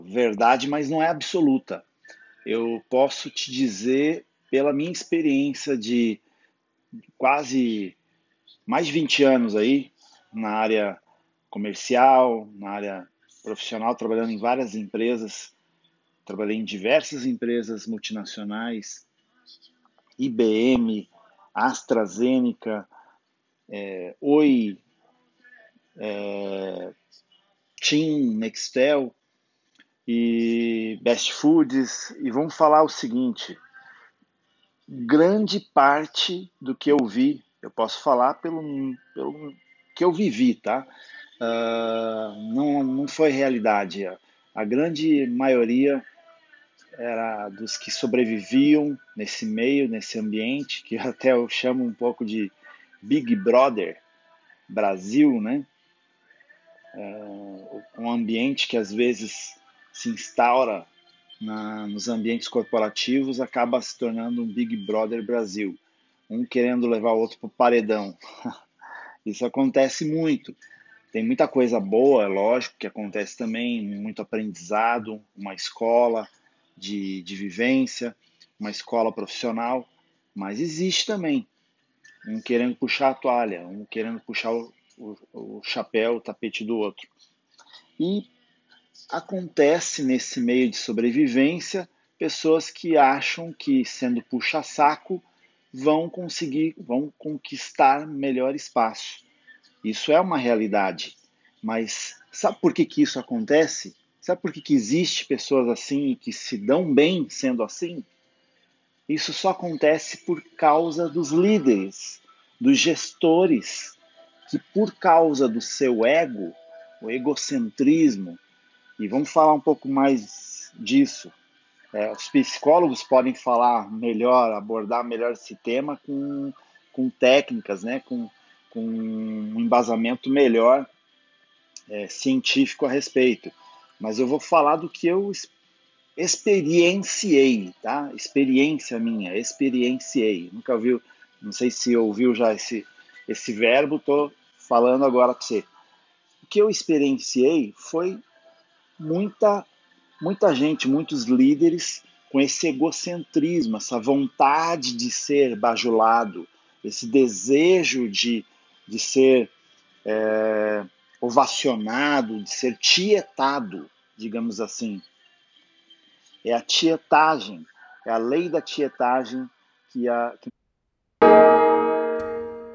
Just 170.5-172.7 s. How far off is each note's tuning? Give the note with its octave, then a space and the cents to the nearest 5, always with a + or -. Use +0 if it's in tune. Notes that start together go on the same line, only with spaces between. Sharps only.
A#3 +0 D#4 +30 G#4 +15